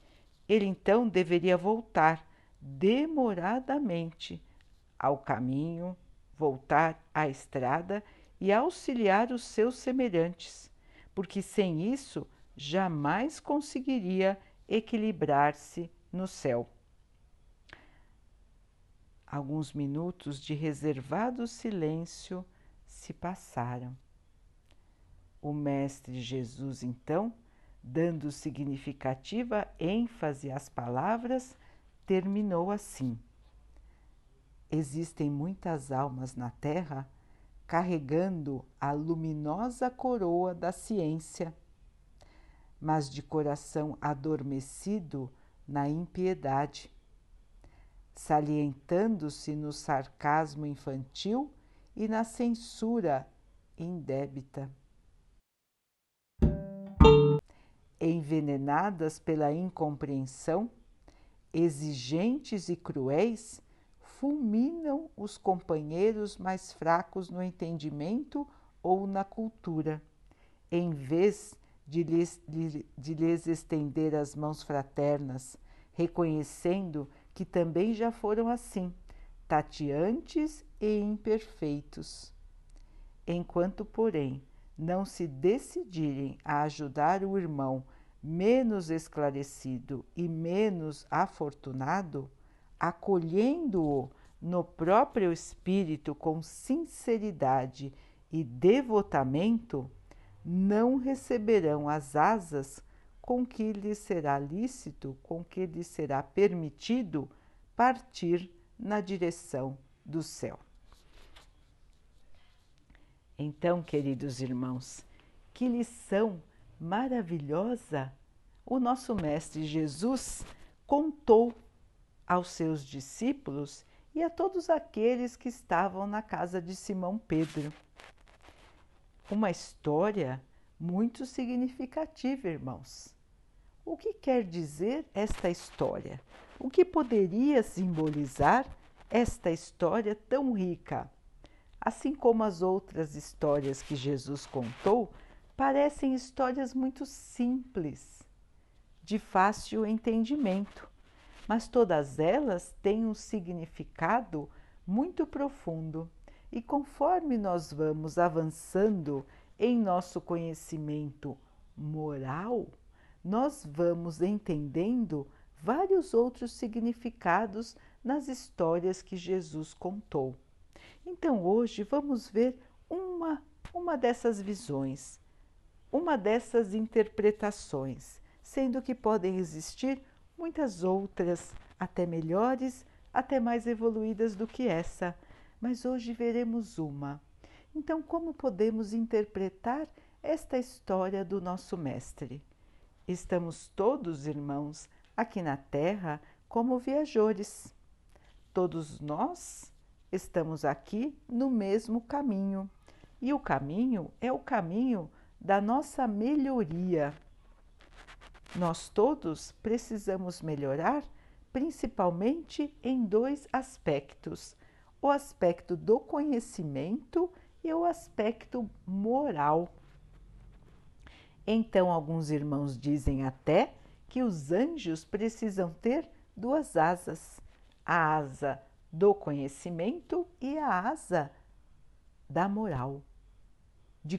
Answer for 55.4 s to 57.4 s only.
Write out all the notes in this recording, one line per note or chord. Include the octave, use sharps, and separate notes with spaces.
G3
D3 F#3 C#4 A4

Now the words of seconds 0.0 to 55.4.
Ele então deveria voltar demoradamente ao caminho, voltar à estrada e auxiliar os seus semelhantes, porque sem isso jamais conseguiria equilibrar-se no céu. Alguns minutos de reservado silêncio se passaram. O Mestre Jesus, então, dando significativa ênfase às palavras, terminou assim: Existem muitas almas na Terra carregando a luminosa coroa da ciência, mas de coração adormecido na impiedade, salientando-se no sarcasmo infantil e na censura indébita